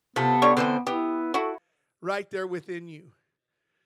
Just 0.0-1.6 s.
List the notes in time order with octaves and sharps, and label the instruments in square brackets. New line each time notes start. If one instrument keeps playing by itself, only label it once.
[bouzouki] C3 A3 A4 [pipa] F3 [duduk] B3
[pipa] D3 G3 C#5
[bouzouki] D3 C5 [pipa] E3 C4
[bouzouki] B3 [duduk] E4 [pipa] G4
[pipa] E4 F#4 [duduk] A4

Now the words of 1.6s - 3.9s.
right there within you.